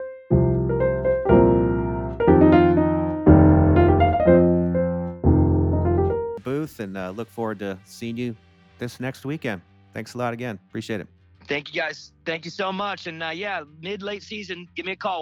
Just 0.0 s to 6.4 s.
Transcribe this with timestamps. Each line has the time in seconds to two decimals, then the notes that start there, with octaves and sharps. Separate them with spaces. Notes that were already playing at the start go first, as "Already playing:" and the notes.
Already playing: C5
0.30 C2 C3 F3
0.69 A#4
0.80 C5
1.05 C5
1.25 G4
1.29 C2 A#2 F3 C4 A#4
2.20 A#4
2.27 F2 D#3 C4 G4
2.41 D#4
2.52 F4
2.77 D#4
3.26 F1 D#2 D#3 G3
3.76 F4
3.88 G4
4.00 F5
4.13 F5
4.20 D#5
4.26 F2 F3 C4 C5
4.34 D#5
4.74 C5
5.24 F1 F2 C3 D#3
5.73 D#4
5.85 F4
5.98 G4
6.10 A#4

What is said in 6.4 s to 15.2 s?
booth. And uh, look forward to seeing you this next weekend. Thanks a lot again. Appreciate it. Thank you, guys. Thank you so much. And uh, yeah, mid late season, give me a call.